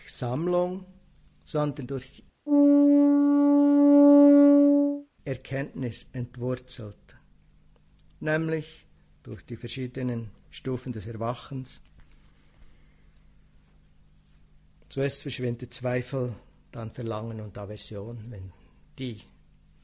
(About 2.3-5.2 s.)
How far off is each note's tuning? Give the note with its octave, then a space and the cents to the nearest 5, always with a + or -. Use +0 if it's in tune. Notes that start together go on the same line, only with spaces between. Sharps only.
D4 -45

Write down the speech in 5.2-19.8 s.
Erkenntnis entwurzelt, nämlich durch die verschiedenen Stufen des Erwachens. Zuerst verschwindet Zweifel, dann Verlangen und Aversion. Wenn die